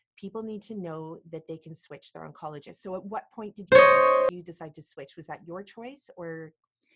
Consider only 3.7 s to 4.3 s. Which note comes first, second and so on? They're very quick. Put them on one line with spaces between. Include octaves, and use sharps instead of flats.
C5 C#5 D#5